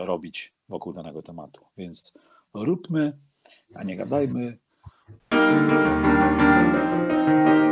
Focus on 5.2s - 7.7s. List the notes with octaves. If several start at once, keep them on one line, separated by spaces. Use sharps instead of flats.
G3 A#3 D#4
D3
G3 A#3 D#4
D#2
D#3 G3 A#3 D4
D#2
D#3 G3 A#3 D4
F3
C4 D#4
F3
C4 D#4
D#3
A#3 D#4 G4 C5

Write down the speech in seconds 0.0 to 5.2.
robić wokół danego tematu. Więc róbmy, a nie gadajmy,